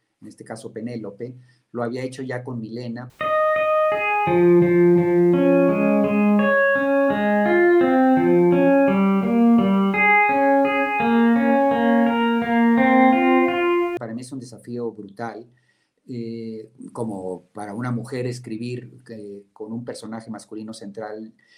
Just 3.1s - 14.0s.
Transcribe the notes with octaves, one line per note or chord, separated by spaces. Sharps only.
D#5
D#5
G#4
F3
F3
F3
C#4
G#3
G#3
C#5
C#4
G#3
F4
C4
F3
C#4
G3
A#3
G3
G#4
C#4
G#4
A#3
C#4
A#3
A#4
A#3
C4
F4
F4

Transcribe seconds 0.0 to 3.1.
en este caso Penélope. Lo había hecho ya con Milena.